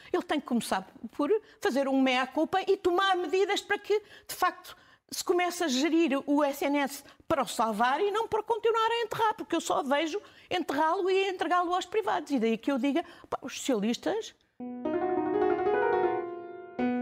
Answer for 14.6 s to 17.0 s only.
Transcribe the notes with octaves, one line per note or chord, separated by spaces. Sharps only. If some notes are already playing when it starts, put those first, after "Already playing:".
Already playing: B3
D#4
F4
F#4
F4
D#4
F#4
G#4
F#4
F4
F#4
G#4
B4
A#4
F#4
F4
B3